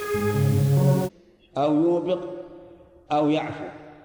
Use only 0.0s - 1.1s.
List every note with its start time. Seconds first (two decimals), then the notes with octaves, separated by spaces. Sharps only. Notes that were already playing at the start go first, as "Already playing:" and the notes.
Already playing: G#4
0.14 G#2
0.34 C#3
0.56 C#3
0.77 F#3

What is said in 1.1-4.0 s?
أو يوبق أو يعفو